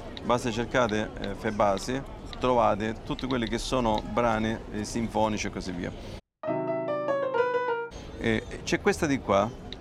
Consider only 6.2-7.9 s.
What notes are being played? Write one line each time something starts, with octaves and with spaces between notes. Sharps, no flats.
D#5
C3 D#3 F#3 E5
E5
D5
C#5
C5
A#4
B4
B4
A#4